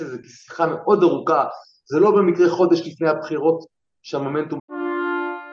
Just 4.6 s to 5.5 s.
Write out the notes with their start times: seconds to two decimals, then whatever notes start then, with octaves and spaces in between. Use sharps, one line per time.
4.71 D4 F4